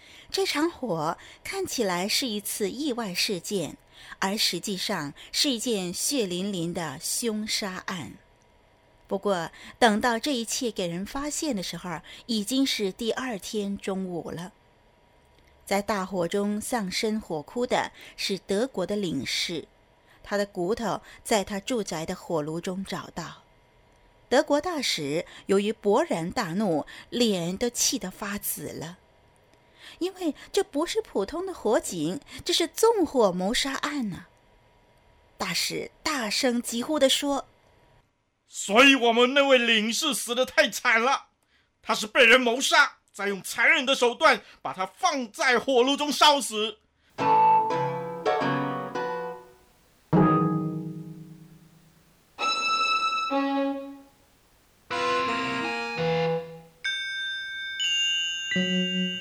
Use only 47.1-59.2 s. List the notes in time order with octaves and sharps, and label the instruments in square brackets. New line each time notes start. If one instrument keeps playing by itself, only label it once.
[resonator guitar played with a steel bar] A#2 E3 A3 C#4 B4 A5
C#3 F3 E4 B4
G4 A4 A#4 C#5 D#5 F#5
C#3 F#3 G3 A#3 B3 C#4
F3 F#4 B4
[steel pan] D#3 E3 F#3 G#4
[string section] E6
C#4
[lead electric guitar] C4 E4 [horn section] F4 B4
[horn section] A#3
[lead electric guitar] G#5
[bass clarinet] E3 [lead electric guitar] F#4 F5
[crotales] G6 C#7
F7 F#7
[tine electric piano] F#3 B6